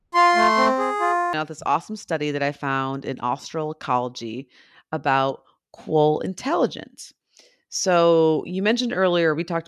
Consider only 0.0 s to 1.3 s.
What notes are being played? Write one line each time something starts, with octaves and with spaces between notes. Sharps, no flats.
F4 C6
A3
C4
G#4
F4